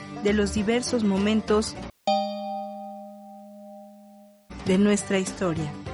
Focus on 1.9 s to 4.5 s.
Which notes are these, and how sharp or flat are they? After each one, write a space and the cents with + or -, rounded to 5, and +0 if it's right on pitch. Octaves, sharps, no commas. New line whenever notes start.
G#3 +0 D#5 -30 G5 +0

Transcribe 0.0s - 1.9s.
de los diversos momentos